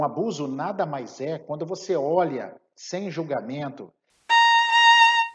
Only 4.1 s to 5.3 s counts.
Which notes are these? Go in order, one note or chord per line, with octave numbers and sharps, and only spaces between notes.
A#5
A#5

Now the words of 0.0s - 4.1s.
abuso nada mais é quando você olha sem julgamento,